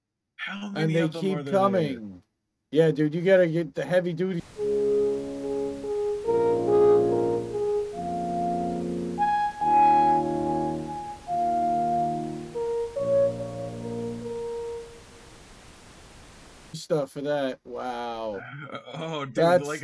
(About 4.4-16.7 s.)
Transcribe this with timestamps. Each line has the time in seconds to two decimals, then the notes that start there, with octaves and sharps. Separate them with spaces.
4.58 C#2 C#3 G#3 C#4 G#4
5.42 G#4
5.84 G#4
6.26 A#1 G#2 G#3 C#4 F4 A#4
6.68 G#4
7.10 A#4
7.51 G#4
7.94 F2 C#3 F3 A#3 F4 F5
9.20 G#5
9.62 D#2 D#3 C#4 F4 G#5
10.46 G#5
10.88 G#5
11.29 D#2 D#3 A#3 F4 F5
12.55 A#4
12.97 A#1 A#2 A#3 C#5
13.39 C#5
13.82 A#4
14.23 A#4